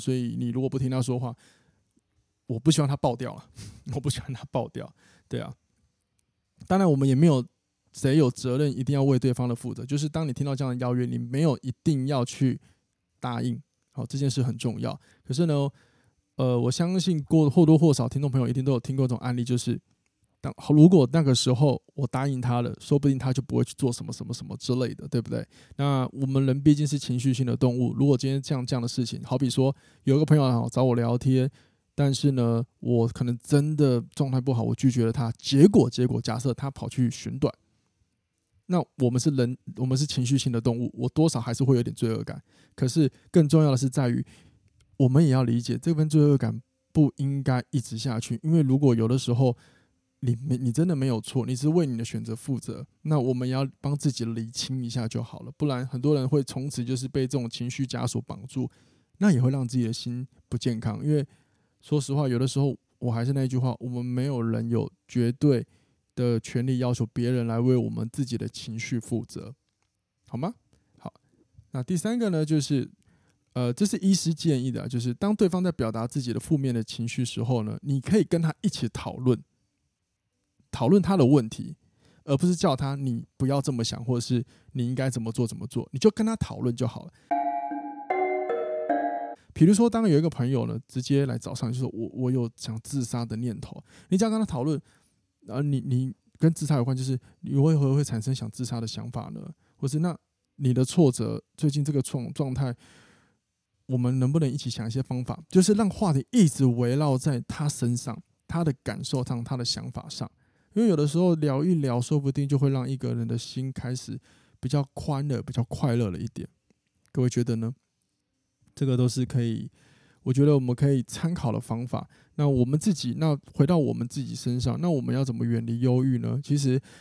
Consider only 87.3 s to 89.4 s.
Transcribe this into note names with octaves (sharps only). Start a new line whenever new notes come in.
D4 F5 G#5
D4
F#4 D#5 F#5
A#4 D#5
D4 D5 F5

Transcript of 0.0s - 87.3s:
所以你如果不听他说话，我不希望他爆掉了，我不希望他爆掉。对啊，当然我们也没有谁有责任一定要为对方的负责。就是当你听到这样的邀约，你没有一定要去答应。好，这件事很重要。可是呢，呃，我相信过或多或少听众朋友一定都有听过这种案例，就是。当如果那个时候我答应他了，说不定他就不会去做什么什么什么之类的，对不对？那我们人毕竟是情绪性的动物，如果今天这样这样的事情，好比说有一个朋友找我聊天，但是呢，我可能真的状态不好，我拒绝了他，结果结果假设他跑去寻短，那我们是人，我们是情绪性的动物，我多少还是会有点罪恶感。可是更重要的是在于，我们也要理解这份罪恶感不应该一直下去，因为如果有的时候。你没，你真的没有错，你是为你的选择负责。那我们要帮自己理清一下就好了，不然很多人会从此就是被这种情绪枷锁绑住，那也会让自己的心不健康。因为说实话，有的时候我还是那句话，我们没有人有绝对的权利要求别人来为我们自己的情绪负责，好吗？好，那第三个呢，就是呃，这是医师建议的，就是当对方在表达自己的负面的情绪时候呢，你可以跟他一起讨论。讨论他的问题，而不是叫他你不要这么想，或者是你应该怎么做怎么做，你就跟他讨论就好了。